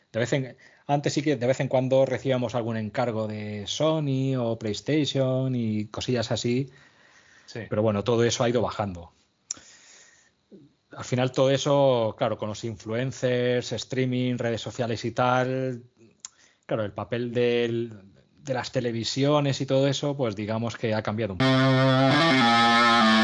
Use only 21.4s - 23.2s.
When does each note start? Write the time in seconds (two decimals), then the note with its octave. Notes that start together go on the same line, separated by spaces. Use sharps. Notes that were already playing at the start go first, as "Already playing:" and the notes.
Already playing: C3
22.10 D3
22.20 E3
22.30 C3
22.41 A#2
23.01 A2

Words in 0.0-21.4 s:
De vez en, antes sí que de vez en cuando recibíamos algún encargo de Sony o PlayStation y cosillas así. Pero bueno, todo eso ha ido bajando. Al final todo eso, claro, con los influencers, streaming, redes sociales y tal, claro, el papel de las televisiones y todo eso, pues digamos que ha cambiado un